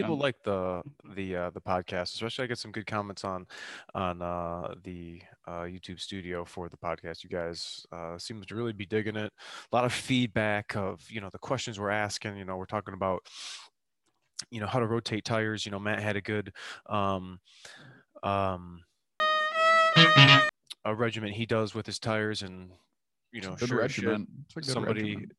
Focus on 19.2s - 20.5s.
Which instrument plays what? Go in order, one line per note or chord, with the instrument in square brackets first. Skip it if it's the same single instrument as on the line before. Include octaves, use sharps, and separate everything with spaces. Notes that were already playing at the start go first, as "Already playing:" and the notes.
Already playing: [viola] D#5
E5
[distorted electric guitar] E3 [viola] D#5
[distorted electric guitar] C#3
C#3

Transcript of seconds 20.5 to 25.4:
a regiment he does with his tires and you know, sure, somebody regimen.